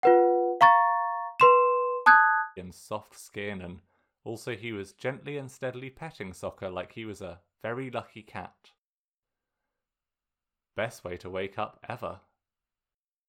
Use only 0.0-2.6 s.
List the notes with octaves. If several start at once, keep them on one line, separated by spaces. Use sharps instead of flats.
F4 B4 F#5
F5 A#5 C#6 A6
B4 C6 E7
A5 D#6 F#6 G#6